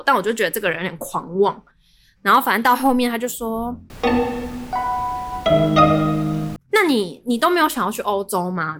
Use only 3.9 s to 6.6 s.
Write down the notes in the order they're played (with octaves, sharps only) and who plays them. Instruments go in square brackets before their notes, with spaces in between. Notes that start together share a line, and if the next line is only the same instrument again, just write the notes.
[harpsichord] B3 A5
[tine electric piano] F#5 B5
[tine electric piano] D#3 G#3 [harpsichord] E5
[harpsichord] D#5 F5 D#6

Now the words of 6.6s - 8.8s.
那你你都没有想要去欧洲吗？